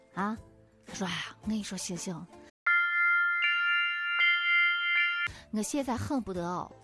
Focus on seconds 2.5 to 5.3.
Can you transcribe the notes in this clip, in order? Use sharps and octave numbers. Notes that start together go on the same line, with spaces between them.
F6 A6 C7
A6 D7 F7
F6 C7 G7
A6 D7 F7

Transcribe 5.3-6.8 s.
我现在恨不得